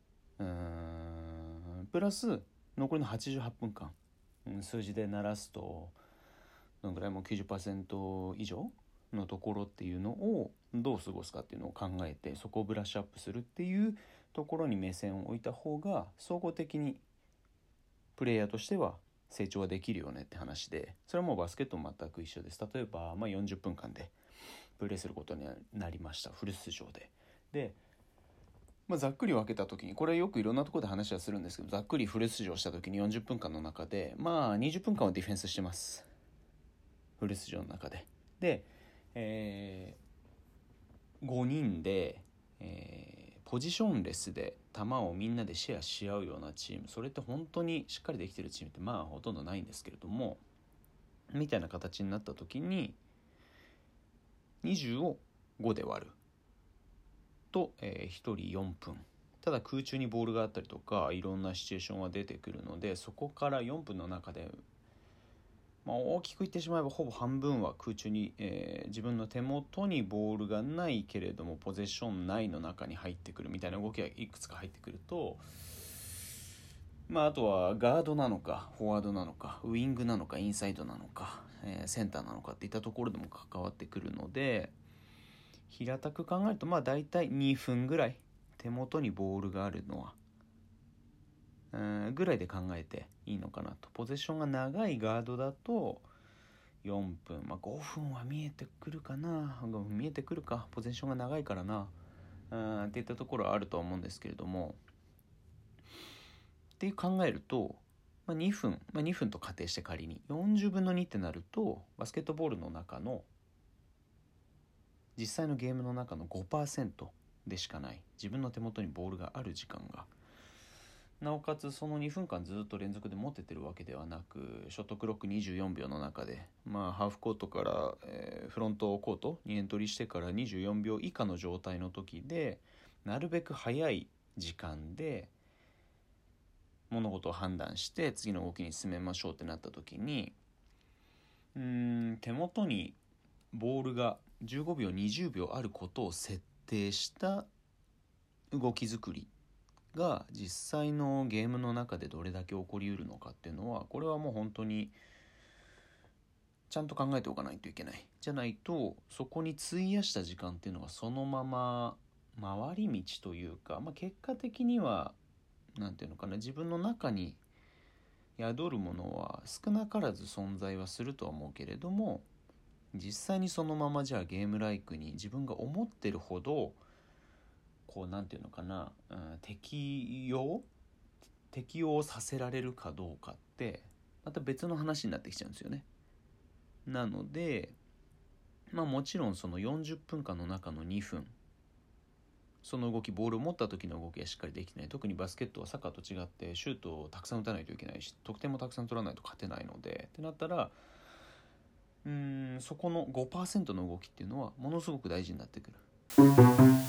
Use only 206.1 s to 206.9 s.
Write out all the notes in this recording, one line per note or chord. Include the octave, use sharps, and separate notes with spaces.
C#3
B2
C3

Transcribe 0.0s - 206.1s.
うーん。プラス 残りの88分間、数字で鳴らすと どのぐらいも90%以上 のところっていうのをどう過ごすかっていうのを考えてそこをブラッシュアップするっていうところに目線を置いた方が総合的にプレイヤーとしては成長ができるよねって話で。それはもうバスケットも全く一緒です。例えば、まあ、40分間で プレーすることになりました。フル出場で。で、まあ、ざっくり分けた時にこれよくいろんなところで話はするんですけどざっくりフル出場した時に40分間の中でまあ20分間はディフェンスしてます。フル出場の中で。で、えー、5人で、えー、ポジションレスで球をみんなでシェアし合うようなチーム。それって本当にしっかりできてるチームってまあほとんどないんですけれどもみたいな形になった時に 20を 5で割る。と、えー、1人4分 ただ空中にボールがあったりとかいろんなシチュエーションは出てくるのでそこから4分の中で、まあ、大きく言ってしまえばほぼ半分は空中に、えー、自分の手元にボールがないけれどもポゼッション内の中に入ってくるみたいな動きがいくつか入ってくると。まあ、あとはガードなのかフォワードなのかウイングなのかインサイドなのか、えー、センターなのかっていったところでも関わってくるので 平たく考えるとまあ大体2分ぐらい。手元にボールがあるのは。うんぐらいで考えていいのかなと。ポゼッションが長いガードだと 4分。まあ5分は見えてくるかな。見えてくるか。ポゼッションが長いからな。うんっていったところはあるとは思うんですけれども。っていう考えると、まあ、2分、まあ、2分と仮定して仮に。40分の2ってなるとバスケットボールの中の 実際のゲームの中の5% でしかない。自分の手元にボールがある時間が。なおかつその2分間ずっと連続で持ててるわけではなくショットクロック24秒の中で、まあ、ハーフコートから、えー、フロントコートにエントリーしてから24秒以下の状態の時で なるべく早い時間で物事を判断して次の動きに進めましょうってなった時にうん手元に ボールが15秒20秒あることを設定した 動き作りが実際のゲームの中でどれだけ起こりうるのかっていうのはこれはもう本当にちゃんと考えておかないといけない。じゃないとそこに費やした時間っていうのがそのまま回り道というか、まあ、結果的には何て言うのかな自分の中に宿るものは少なからず存在はするとは思うけれども実際にそのままじゃあゲームライクに自分が思ってるほどこう何て言うのかな、うん、適用？適用させられるかどうかってまた別の話になってきちゃうんですよね。なので まあもちろんその40分間の中の2分 その動きボールを持った時の動きがしっかりできない特にバスケットはサッカーと違ってシュートをたくさん打たないといけないし得点もたくさん取らないと勝てないのでってなったら うんそこの5%の動きっていうのはものすごく大事になってくる。